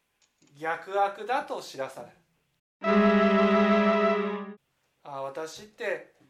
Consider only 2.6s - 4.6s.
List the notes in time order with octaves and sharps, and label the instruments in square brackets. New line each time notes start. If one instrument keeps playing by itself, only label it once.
[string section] G3 G#3 [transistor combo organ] E5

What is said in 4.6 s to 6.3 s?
ああ私って